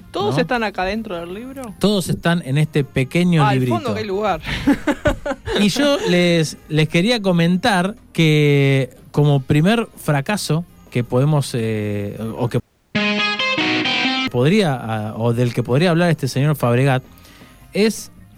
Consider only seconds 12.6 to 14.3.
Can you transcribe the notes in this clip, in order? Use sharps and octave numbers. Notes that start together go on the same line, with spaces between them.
G#3
G#4
C5 C6
D#4 F#4
B3 G5
C4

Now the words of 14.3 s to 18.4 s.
podría, o del que podría hablar este señor Fabregat, es